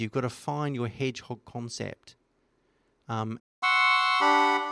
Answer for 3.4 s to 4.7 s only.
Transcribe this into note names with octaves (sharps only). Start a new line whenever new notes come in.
F#5 C6 C#6 E6
D4 G4 F#5 B5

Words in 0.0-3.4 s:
you've got to find your hedgehog concept. Um,